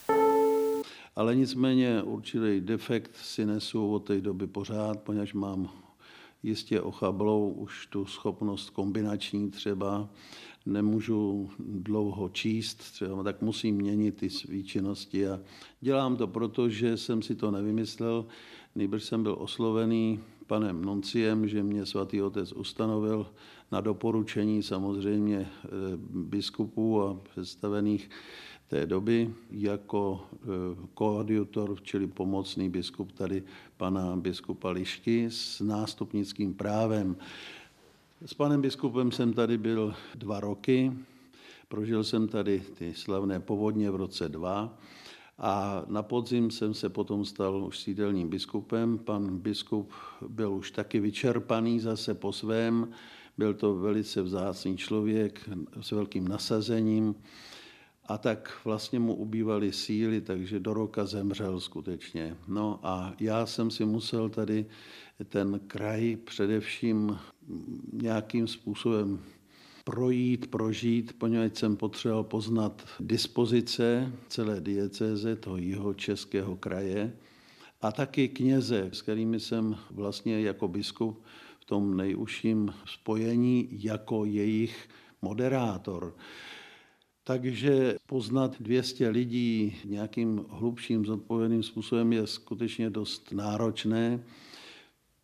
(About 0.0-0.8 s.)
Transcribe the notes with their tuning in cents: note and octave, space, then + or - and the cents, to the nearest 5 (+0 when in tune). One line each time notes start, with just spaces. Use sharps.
C#4 +0 A4 +0